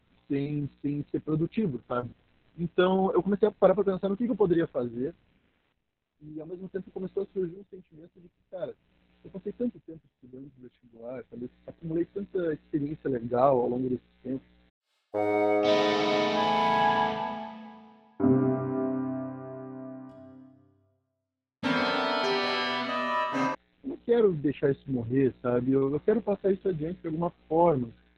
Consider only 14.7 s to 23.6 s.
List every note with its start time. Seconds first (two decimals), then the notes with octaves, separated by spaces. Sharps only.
15.14 G#2 F#5
15.65 A3 B3 D#5 B5
16.34 G#5 A5 B5
18.20 G2 C3
21.64 F#2 B3 C4 D4 A4 A#4
22.23 G4 D5 E5
22.44 B2
22.88 D5 D#5 E6
23.32 C3 B3 C4 D4 D#4